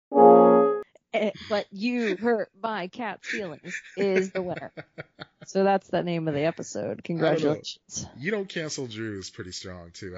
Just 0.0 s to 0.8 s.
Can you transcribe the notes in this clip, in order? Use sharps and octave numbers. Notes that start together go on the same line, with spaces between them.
F3 A#3 C#4 G#4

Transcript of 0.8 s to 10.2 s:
Eh, But you hurt my cat's feelings is the winner. So that's the name of the episode. Congratulations. You don't cancel Drew is pretty strong too.